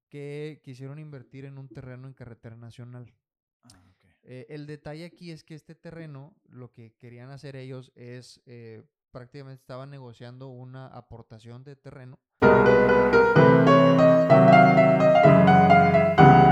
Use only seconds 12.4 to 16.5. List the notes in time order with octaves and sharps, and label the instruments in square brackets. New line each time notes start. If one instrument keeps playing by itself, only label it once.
[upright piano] C2 B2 G#3 B3 A#4
B4
B4
A#4
C3 E3 A3 C4 B4
C#5
D#5
C3 D#3 F#3 E5
E5
F5
E5
D#5
F5
F#2 C#3 E3 G#3 E5
F#5
F5
E5
C#2 C#3 E3 G3 B3 F#5